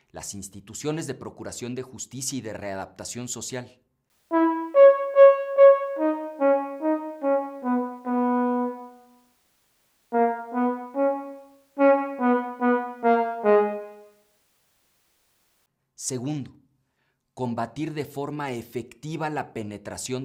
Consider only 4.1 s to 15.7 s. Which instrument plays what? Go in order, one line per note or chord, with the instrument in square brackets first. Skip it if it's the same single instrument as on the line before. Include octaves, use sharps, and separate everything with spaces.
[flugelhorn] E4
C#5
C#5
C#5
D#4
C#4
D#4
C#4
B3
B3
A#3
B3
C#4
C#4
B3
B3
A#3
G#3